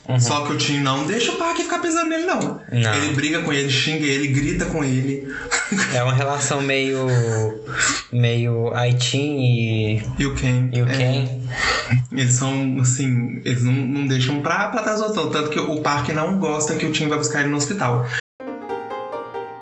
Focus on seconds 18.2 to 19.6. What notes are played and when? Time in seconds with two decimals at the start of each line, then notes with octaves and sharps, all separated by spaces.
18.40 C4
18.47 A#3 D4
18.61 G#4
18.69 G4 A#4
18.90 G#4 C5
19.12 A#4 D5
19.34 G4 A#4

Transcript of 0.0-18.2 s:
Só que o Tim não deixa o parque ficar pisando nele, não. Não. Ele briga com ele, xinga ele, grita com ele. É uma relação meio. meio Aitin e. E o Ken. e o é, Ken. Eles são, assim, eles não, não deixam pra, pra trás do. Tanto que o parque não gosta que o Tim vai buscar ele no hospital.